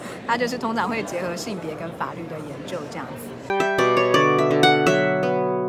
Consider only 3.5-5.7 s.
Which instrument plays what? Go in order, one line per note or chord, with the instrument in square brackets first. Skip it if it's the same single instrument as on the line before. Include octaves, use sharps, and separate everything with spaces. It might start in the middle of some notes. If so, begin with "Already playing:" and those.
Already playing: [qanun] G3 G5
E5
B2 D5
C#5
D3 D5
E5
D3
F#5
F#3 E5
B3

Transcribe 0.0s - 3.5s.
他就是通常会结合性别跟法律的研究这样子。